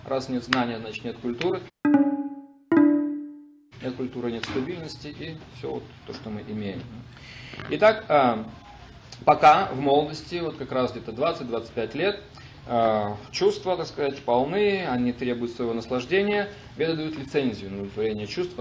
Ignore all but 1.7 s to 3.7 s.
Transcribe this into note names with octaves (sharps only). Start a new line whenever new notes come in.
D4
C#4
E4
D4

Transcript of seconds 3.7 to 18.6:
Нет культуры, нет стабильности и все вот то, что мы имеем. Итак, э, пока в молодости, вот как раз где-то 20-25 лет, чувства, так сказать, полны, они требуют своего наслаждения, веды дают лицензию на удовлетворение чувств в